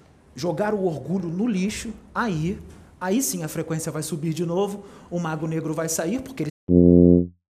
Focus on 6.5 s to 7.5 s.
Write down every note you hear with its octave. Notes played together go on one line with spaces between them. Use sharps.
F2